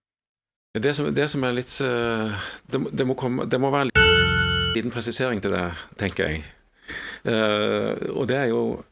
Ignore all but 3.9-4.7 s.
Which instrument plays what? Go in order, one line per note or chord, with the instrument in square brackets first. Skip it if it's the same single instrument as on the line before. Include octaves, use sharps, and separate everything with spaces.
[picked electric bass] C2 F2 [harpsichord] A4 [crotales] F6 F#7 [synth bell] F#6